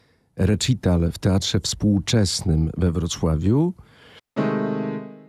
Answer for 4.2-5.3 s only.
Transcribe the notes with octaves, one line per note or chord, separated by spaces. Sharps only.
C3 D#3 G#3 A3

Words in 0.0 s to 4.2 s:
recital w Teatrze Współczesnym we Wrocławiu